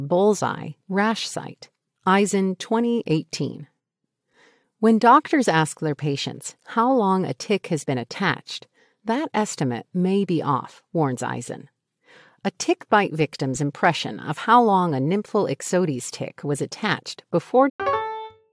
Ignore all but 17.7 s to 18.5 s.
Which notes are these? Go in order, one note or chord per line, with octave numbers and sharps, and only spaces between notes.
G4
C#5
A4